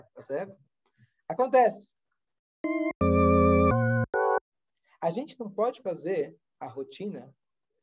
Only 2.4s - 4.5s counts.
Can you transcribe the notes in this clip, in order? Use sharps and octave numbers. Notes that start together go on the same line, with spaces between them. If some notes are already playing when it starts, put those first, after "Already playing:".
D#4 E4 C6
F2 G#3 C4 D5 D6
A#2 C5 F#5
G4 A4 B4 C#5 F#5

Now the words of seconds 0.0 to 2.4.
Tá certo? Acontece.